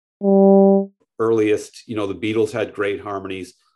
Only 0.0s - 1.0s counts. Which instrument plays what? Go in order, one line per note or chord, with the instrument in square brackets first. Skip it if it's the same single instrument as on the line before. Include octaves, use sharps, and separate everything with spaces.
[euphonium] G3